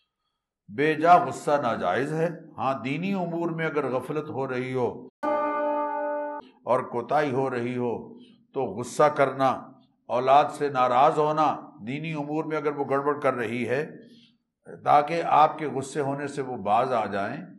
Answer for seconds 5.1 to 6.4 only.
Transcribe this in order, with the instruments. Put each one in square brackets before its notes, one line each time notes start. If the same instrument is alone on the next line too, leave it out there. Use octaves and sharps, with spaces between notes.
[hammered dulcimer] D4 G#4 D#5